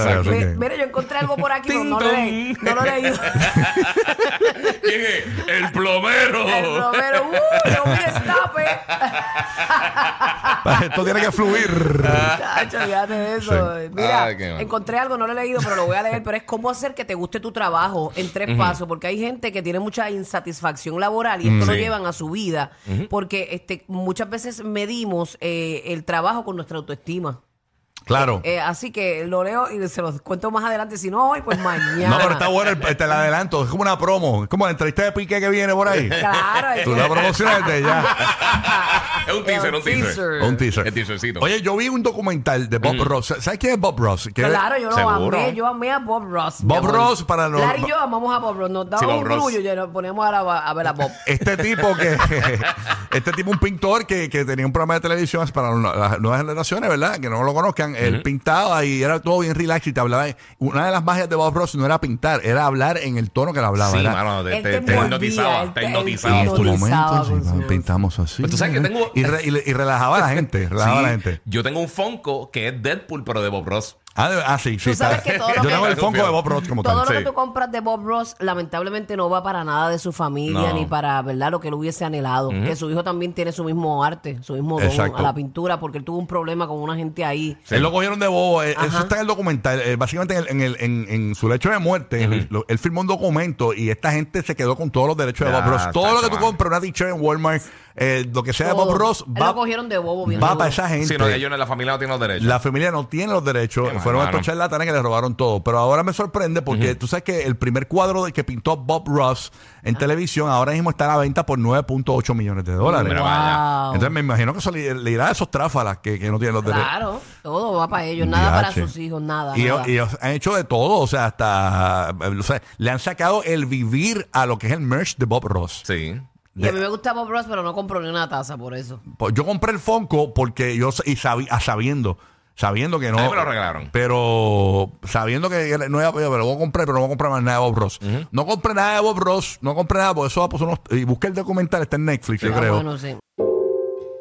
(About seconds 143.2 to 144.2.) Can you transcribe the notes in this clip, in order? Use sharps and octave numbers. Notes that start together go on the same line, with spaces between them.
F#4 G4 A4 C5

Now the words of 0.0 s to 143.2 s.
Exacto. así Mi- que- Mira, yo encontré algo por aquí, no lo, tong. no lo leído. ¿Quién es? El plomero. El Romero, ¡uh! Esto tiene que fluir. Chacho, olvídate de eso. Mira, Ay, qué mal. encontré algo, no lo he leído, pero lo voy a leer. Pero es cómo hacer que te guste tu trabajo en tres pasos. Porque hay gente que tiene mucha insatisfacción laboral y esto lo llevan a su vida. Porque este, muchas veces medimos eh, el trabajo con nuestra autoestima. Claro. Eh, así que lo leo y se los cuento más adelante. Si no hoy, pues mañana. No, pero está bueno, el- te la adelanto. Es como una promo. Es como la entrevista de Piqué que viene por ahí. Claro, Tú la promocionas desde ya. Es un teaser, un teaser. Un teaser. El teasercito. Oye, yo vi un documental de Bob Ross. ¿Sabes quién es Bob Ross? Claro, yo lo Seguro. amé, yo amé a Bob Ross. Bob. Ross para los- Larry y yo amamos a Bob Ross. Nos daba Sí, Bob un Ross. grullo y ya nos poníamos a, la- a ver a Bob. Este tipo que este tipo un pintor que, que tenía un programa de televisión para las nuevas generaciones, ¿verdad? Que no lo conozcan, él pintaba y era todo bien relax y te hablaba. Una de las magias de Bob Ross no era pintar, era hablar en el tono que le hablaba. Sí, era, mano, te, te, te hipnotizaba, te en sí, su- pintamos así. Pues tú sabes que tengo, Y, re- y relajaba a la gente. Relajaba a la Sí, gente. Yo tengo un Funko que es Deadpool, pero de Bob Ross. Ah, de- ah, sí, sí. Tú sabes está. que todo lo Yo que- tengo el Funko de Bob Ross como Todo tal. lo Sí. que tú compras de Bob Ross, lamentablemente no va para nada de su familia No. ni para, ¿verdad? Lo que él hubiese anhelado. Que su hijo también tiene su mismo arte, su mismo don Exacto. a la pintura, porque él tuvo un problema con una gente ahí. Él lo cogieron de bobo. eh, Eso Ajá. está en el documental. Eh, básicamente en, el- en el- en- en su lecho de muerte, él, lo- él firmó un documento y esta gente se quedó con todos los derechos de Ya, Bob Ross. Todo está, lo que tú compras, una t-shirt en Walmart, eh, lo que sea de Bob Todo. Ross, Él va, lo cogieron de bobo bien va duro. para esa gente. Si no, ellos en la familia no tienen los derechos. La familia no tiene los derechos. Qué Fueron mano. estos charlatanes que le robaron todo. Pero ahora me sorprende porque tú sabes que el primer cuadro de que pintó Bob Ross en televisión ahora mismo está a la venta por 9.8 millones de dólares. Vaya. Wow. Entonces me imagino que eso le, le irá a esos tráfalas que, que no tienen los derechos. Claro, todo va para ellos, nada para Diache. sus hijos, nada. Y nada. ellos, y ellos han hecho de todo, o sea, hasta o sea, le han sacado el vivir a lo que es el merch de Bob Ross. Sí. Y a mí me gusta Bob Ross, pero no compro ni una taza por eso. Pues yo compré el Funko porque yo y sabi- a sabiendo, sabiendo que no. A mí me lo regalaron. Pero sabiendo que no iba a pero lo voy a comprar, pero no voy a comprar más nada de Bob Ross. No compré nada de Bob Ross, no compré nada, por eso va por unos, y busqué el documental, está en Netflix, yo Ah, creo. bueno, sí.